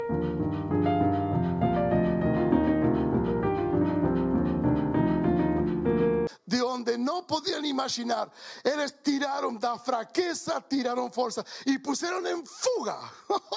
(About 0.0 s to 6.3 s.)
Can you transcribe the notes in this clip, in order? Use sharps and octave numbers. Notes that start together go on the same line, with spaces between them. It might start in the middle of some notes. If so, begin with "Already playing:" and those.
Already playing: A#4
D#2 D3 F3
G2 D#3
G2 D3 F3 G#4
F5
G2 D#3
F2 C3 F3
C2 A#2 F3 F5
D5
D2 C3 F3 D#5
D2 C3 D#3 D#5
F4
D#2 D#3 D#4
D#4
D2 C3 D#3 F4
C2 A#2 F3
A#4
G2 D#3 G4
F4
G2 F3 D4
D#4
D4
C2 C3 F3 C4
D#2 D3 F3
D2 C3 D#3 D4
D2 C3 F3 D#4
D#2 D3 F3 F4
D#4
D2 D3 F3
D2 D3 F3 A#3
A#3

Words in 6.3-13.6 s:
de donde no podían imaginar. Ellos tiraron da fraqueza, tiraron fuerza y pusieron en fuga.